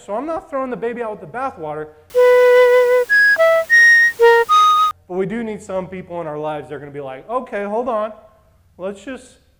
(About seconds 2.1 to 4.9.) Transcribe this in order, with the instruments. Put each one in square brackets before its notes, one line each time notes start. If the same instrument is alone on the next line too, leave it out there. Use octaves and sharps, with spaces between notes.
[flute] B4
G#6
E5
A#6
A#4
D#6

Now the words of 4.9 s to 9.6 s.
but we do need some people in our lives that are going to be like, okay, hold on, let's just